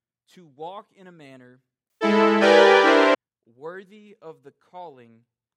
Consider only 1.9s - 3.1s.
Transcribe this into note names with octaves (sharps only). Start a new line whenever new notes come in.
G#3 E4 A4
G4 A#4 B4 D5 G5 G#5
D4 E4 A#4 C5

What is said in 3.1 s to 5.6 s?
worthy of the calling